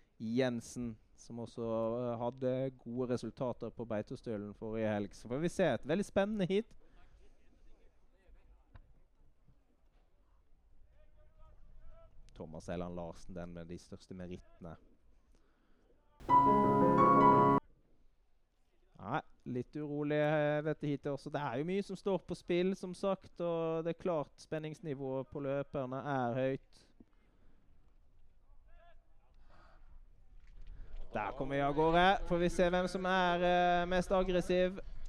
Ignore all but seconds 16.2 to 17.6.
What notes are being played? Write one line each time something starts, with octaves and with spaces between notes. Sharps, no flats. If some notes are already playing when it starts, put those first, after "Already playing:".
C#3 B5
G#3
C#3
F3
C#3 C#6
G#3
B5
C#3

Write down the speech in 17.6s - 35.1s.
Nei, litt urolig eh, dette heatet også. Det er jo mye som står på spill, som sagt. Og det er klart spenningsnivået på løperne er høyt. Der kommer vi av gårde. Får vi se hvem som er uh, mest aggressiv